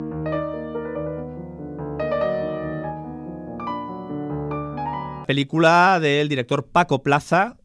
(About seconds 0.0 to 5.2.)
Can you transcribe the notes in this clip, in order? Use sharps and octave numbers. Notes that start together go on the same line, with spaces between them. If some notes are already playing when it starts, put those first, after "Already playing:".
Already playing: D#2 D#3 A#3
D#2
D#5
D#4 D5
A#3
D#3 A#4
B4
D#2 D5
B4
B3
F3
D3
D2
A#3 D#5
D5
F#3 D#5
D#3
D#2
D#4 G#5
B3
F3
A#2
D6
D4 B5
F#3
D3
D2
D4 D6
B3 G#5
A#5
F#3 B5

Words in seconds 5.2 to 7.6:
película del director Paco Plaza,